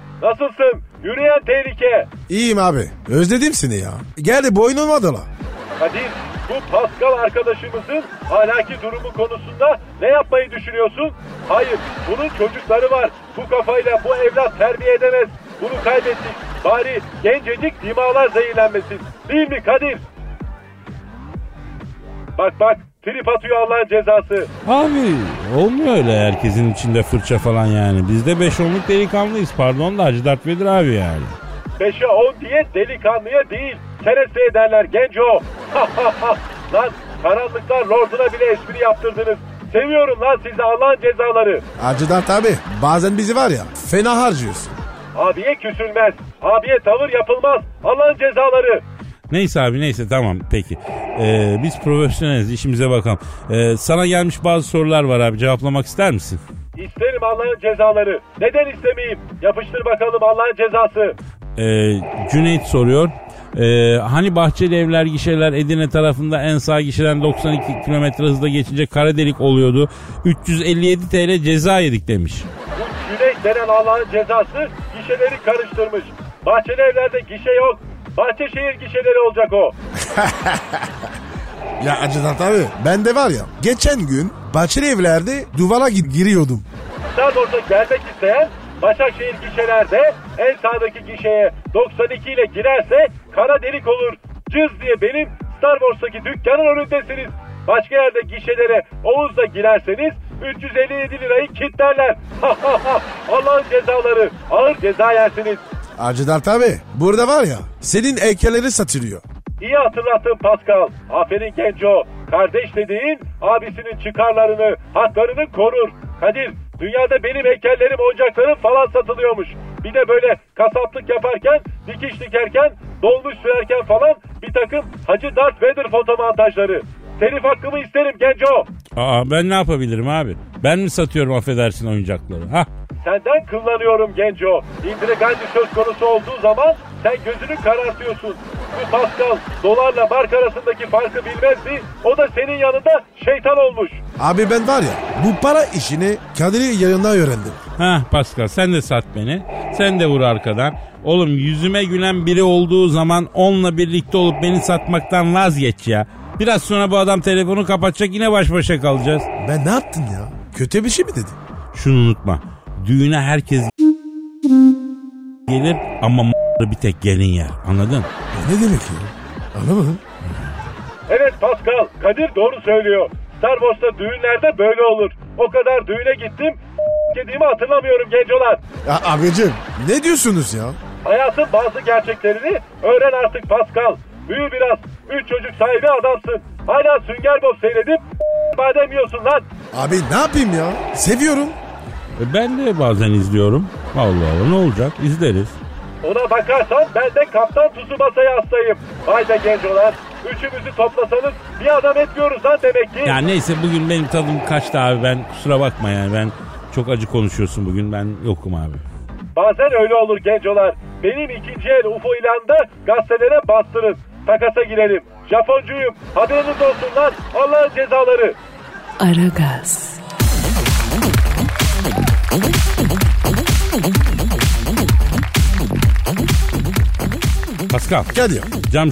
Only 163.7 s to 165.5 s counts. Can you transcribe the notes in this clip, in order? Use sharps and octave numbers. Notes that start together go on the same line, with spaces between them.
D#4
D4
C4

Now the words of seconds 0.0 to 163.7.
Nasılsın? Yürüyen tehlike. İyiyim abi. Özledim seni ya. Geldi boynuma dola. Kadir bu Pascal arkadaşımızın ahlaki durumu konusunda ne yapmayı düşünüyorsun? Hayır, bunun çocukları var. Bu kafayla bu evlat terbiye edemez. Bunu kaybettik. Bari gencecik dimalar zehirlenmesin. Değil mi Kadir? Bak bak trip atıyor Allah'ın cezası. Abi olmuyor öyle herkesin içinde fırça falan yani. Biz de 5-10'luk delikanlıyız pardon da Hacı Dert Vedir abi yani. 5'e 10 diye delikanlıya değil. Kereste derler genco. lan karanlıklar lorduna bile espri yaptırdınız. Seviyorum lan sizi Allah'ın cezaları. Acıdan tabi. Bazen bizi var ya fena harcıyorsun. Abiye küsülmez. Abiye tavır yapılmaz. Allah'ın cezaları. Neyse abi neyse tamam peki. Ee, biz profesyoneliz işimize bakalım. Ee, sana gelmiş bazı sorular var abi cevaplamak ister misin? İsterim Allah'ın cezaları. Neden istemeyeyim? Yapıştır bakalım Allah'ın cezası. Ee, Cüneyt soruyor. Ee, hani Bahçeli Evler gişeler Edirne tarafında en sağ gişeden 92 km hızla geçince kara delik oluyordu. 357 TL ceza yedik demiş. Bu Cüneyt denen Allah'ın cezası gişeleri karıştırmış. Bahçeli evlerde gişe yok. Bahçeşehir gişeleri olacak o. Ya acıdan tabi. Ben de var ya geçen gün Bahçeli evlerde duvara gi- giriyordum. Daha doğrusu gelmek isteyen Başakşehir gişelerde en sağdaki gişeye 92 ile girerse kara delik olur. Cız diye benim Star Wars'taki dükkanın önündesiniz. Başka yerde gişelere Oğuz'la girerseniz 357 lirayı kitlerler. Allah'ın cezaları. Ağır ceza yersiniz. Acıdan tabi. Burada var ya senin heykelleri satılıyor. İyi hatırlattın Pascal. Aferin Genco. Kardeş dediğin abisinin çıkarlarını, haklarını korur. Kadir, dünyada benim heykellerim, oyuncaklarım falan satılıyormuş. Bir de böyle kasaplık yaparken, dikiş dikerken, dolmuş sürerken falan bir takım Hacı Darth Vader fotomontajları. Telif hakkımı isterim Genco. Aa ben ne yapabilirim abi? Ben mi satıyorum affedersin oyuncakları? Ha? Senden kullanıyorum Genco. İndirigandi söz konusu olduğu zaman sen gözünü karartıyorsun. Bu Pascal dolarla mark arasındaki farkı bilmezdi. O da senin yanında şeytan olmuş. Abi ben var ya bu para işini Kadir'in yayından öğrendim. Ha Pascal sen de sat beni. Sen de vur arkadan. Oğlum yüzüme gülen biri olduğu zaman onunla birlikte olup beni satmaktan vazgeç ya. Biraz sonra bu adam telefonu kapatacak yine baş başa kalacağız. Ben ne yaptın ya? Kötü bir şey mi dedin? Şunu unutma. Düğüne herkes